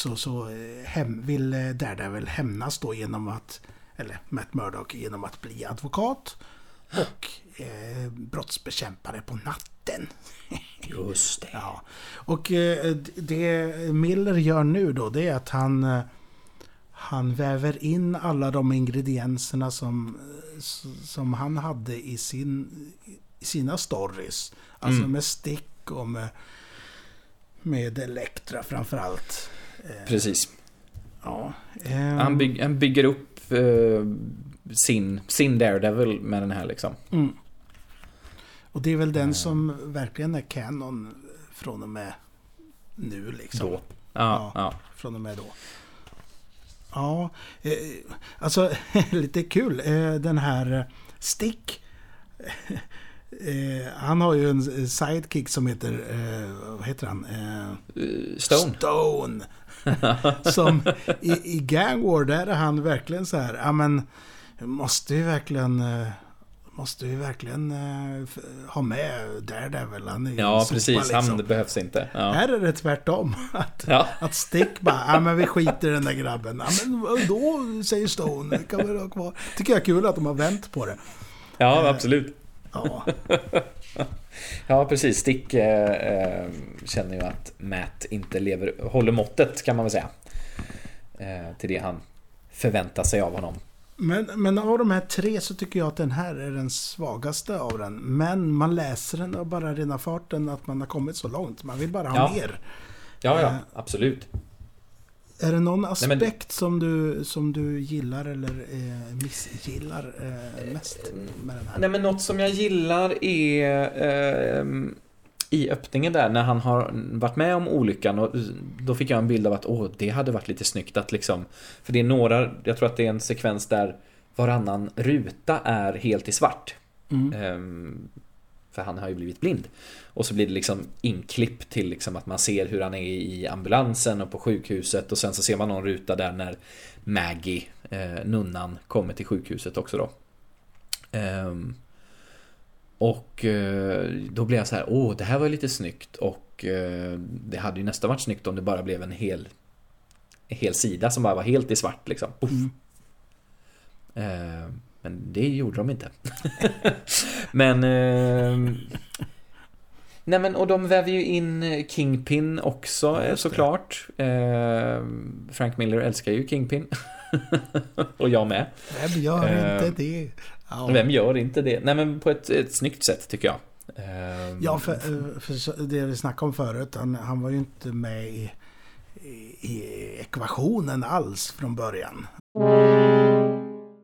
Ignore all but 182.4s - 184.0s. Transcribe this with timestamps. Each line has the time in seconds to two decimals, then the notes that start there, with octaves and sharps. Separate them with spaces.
182.57 C3 G3 G#3